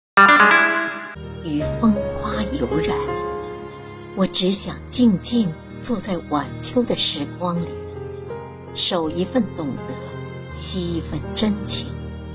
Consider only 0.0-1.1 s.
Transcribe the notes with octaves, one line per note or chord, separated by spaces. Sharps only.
G3
D4
G#3
E4